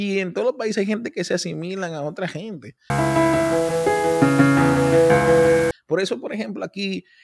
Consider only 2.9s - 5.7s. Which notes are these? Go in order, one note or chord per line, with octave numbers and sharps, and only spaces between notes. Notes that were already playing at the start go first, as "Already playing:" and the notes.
Already playing: C#2
E4
E4
E4
E3
E3
G#4
E3
C#3
C#3
E2
E3
E3
C#2
E3
E3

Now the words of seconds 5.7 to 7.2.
Por eso, por ejemplo, aquí